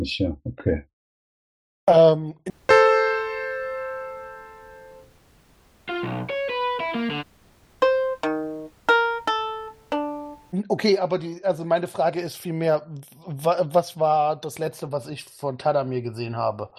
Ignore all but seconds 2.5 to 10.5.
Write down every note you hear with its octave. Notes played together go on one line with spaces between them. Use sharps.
A4 C5
F4
B1
C#5
B4
E4
A#3
D3
C5
D#3
A#4
A4
D4